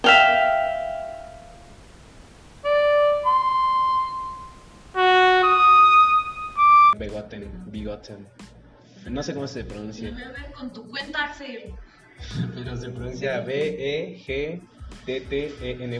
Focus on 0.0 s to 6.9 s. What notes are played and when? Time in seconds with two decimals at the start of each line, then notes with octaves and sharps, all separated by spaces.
0.04 E5 F5 G5
2.65 D5
3.26 C6
4.97 F#4
5.44 D#6
6.58 D6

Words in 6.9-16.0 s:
Begoten, Bigoten. No sé cómo se Me pronuncia, voy a ver con tu cuenta, Axel. pero se pronuncia E B-E-G-T-T-E-N.